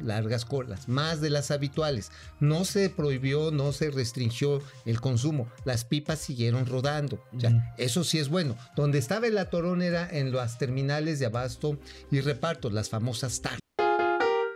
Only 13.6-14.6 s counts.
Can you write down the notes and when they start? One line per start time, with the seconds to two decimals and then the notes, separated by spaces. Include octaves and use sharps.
13.79 F4 G#4
13.99 F4 G#4
14.20 G4 A#4